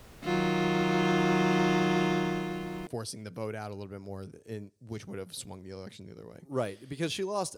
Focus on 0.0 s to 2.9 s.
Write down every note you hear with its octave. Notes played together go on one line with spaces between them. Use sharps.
D#3 F#3 F4